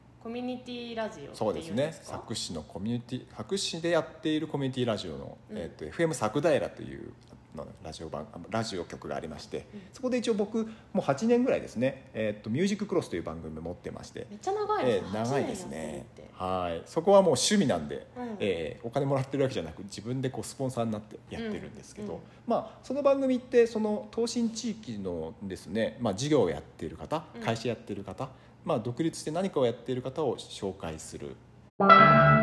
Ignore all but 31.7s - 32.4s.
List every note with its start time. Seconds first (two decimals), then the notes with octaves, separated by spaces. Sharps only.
31.80 G3
31.90 E5
31.99 D2
32.16 D2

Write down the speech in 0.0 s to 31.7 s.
コミュニティラジオっていそううんですねですか佐久市のコミュニティ佐久市でやっているコミュニティラジオの、うん。えっと FM 作平という のラジオ番ラジオ局がありまして、うんそこで一応僕もう8年ぐらいですね「えっとミュージッククロス」という番組を持ってまして、めっちゃ長いです、えー長いです8年ねはい。そこはもう趣味なんで、うん。えーお金もらってるわけじゃなく自分でこうスポンサーになってやってるんですけど、うん。うんまあ、その番組ってその東進地域のですね、まあ、事業をやっている方うん。会社やっている方、まあ、独立して何かをやっている方を紹介する、